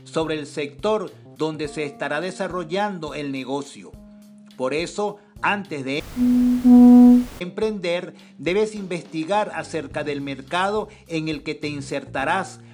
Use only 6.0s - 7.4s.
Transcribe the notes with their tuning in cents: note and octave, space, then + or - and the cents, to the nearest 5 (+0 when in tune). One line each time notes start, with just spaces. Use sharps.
B3 +0
B3 -15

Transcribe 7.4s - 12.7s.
emprender, debes investigar acerca del mercado en el que te insertarás